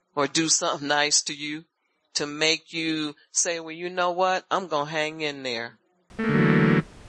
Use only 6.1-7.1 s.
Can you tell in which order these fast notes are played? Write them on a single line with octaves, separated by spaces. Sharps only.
A3 A#3 D3 F#3 E3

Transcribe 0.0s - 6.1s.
or do something nice to you to make you say, well, you know what? I'm going to hang in there